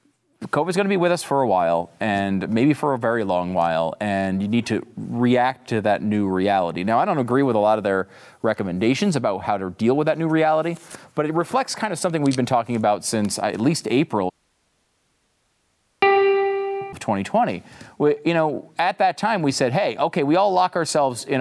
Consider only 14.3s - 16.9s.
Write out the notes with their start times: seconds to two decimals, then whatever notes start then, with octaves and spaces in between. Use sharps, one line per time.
16.02 G4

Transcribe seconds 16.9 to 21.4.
of 2020. We, you know, at that time, we said, hey, okay, we all lock ourselves in